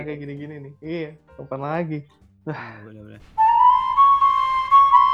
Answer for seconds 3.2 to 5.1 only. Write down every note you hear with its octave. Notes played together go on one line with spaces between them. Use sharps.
A5
A#5
B5
C6
C#6
C6
C#6
B5
C6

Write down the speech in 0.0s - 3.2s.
yang kayak gini-gini nih. Iya, kapan lagi? Ah, bener-bener.